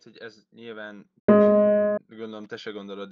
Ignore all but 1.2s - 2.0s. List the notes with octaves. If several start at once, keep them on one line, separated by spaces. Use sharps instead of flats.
G#3